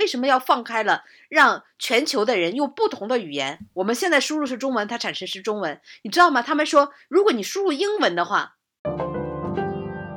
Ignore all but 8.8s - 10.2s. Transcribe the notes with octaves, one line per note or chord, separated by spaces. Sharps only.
D#2 D3 F3 D5
C5
D#2 D3 F3 B4
G#1 G2 D3 F3
G4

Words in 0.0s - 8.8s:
为什么要放开了，让全球的人用不同的语言？我们现在输入是中文，它产生是中文，你知道吗？他们说，如果你输入英文的话，